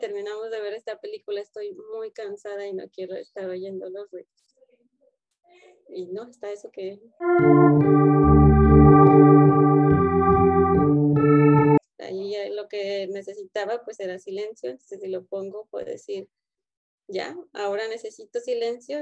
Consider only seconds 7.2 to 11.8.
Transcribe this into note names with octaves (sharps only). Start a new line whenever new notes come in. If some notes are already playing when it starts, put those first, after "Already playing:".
Already playing: F4
D3
D3 G4
D2
D3
D3
D3
F2
F2
D3
D3 A4
D3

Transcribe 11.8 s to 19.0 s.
ahí lo que necesitaba pues era silencio, entonces si lo pongo puedo decir, ya, ahora necesito silencio